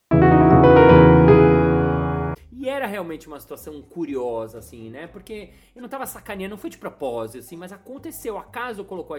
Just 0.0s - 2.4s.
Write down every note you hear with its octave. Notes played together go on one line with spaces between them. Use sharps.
E2 C#3 E3 E4
F#4
D#4
E4
E2 C#3 E3 F#4
B4
A#4
E2 C#3 E3 B4
C#3 E3 G#4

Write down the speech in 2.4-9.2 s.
E era realmente uma situação curiosa assim, né? Porque eu não tava sacaneando, não foi de propósito assim, mas aconteceu, acaso colocou a